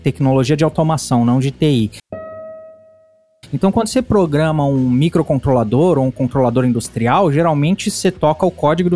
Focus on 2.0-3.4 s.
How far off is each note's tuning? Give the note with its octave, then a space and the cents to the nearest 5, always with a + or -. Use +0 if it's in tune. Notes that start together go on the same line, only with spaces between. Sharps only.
D#5 +45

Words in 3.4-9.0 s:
Então, quando você programa um microcontrolador ou um controlador industrial, geralmente você toca o código